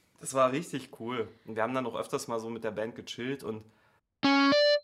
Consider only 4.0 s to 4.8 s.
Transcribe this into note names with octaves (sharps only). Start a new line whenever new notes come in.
C#4
D5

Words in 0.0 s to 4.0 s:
Das war richtig cool. Und wir haben dann auch öfters mal so mit der Band gechillt und